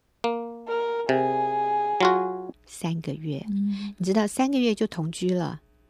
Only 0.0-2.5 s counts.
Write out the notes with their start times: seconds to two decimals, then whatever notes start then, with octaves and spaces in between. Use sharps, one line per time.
0.24 A#3
0.68 A#4
1.09 C3 G#4
2.01 F#3 F4 F#4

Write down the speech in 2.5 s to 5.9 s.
三个月，嗯、你知道三个月就同居了。